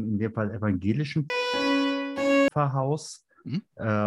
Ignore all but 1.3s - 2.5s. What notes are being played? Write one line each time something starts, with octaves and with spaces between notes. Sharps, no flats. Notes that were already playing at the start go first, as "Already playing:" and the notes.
Already playing: B4
C#4
C#4 C#5